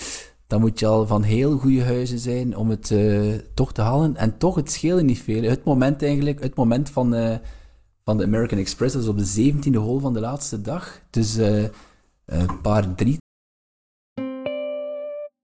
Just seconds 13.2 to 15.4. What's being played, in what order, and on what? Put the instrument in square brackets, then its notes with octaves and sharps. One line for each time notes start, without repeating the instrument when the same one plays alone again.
[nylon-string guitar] C4
[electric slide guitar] D5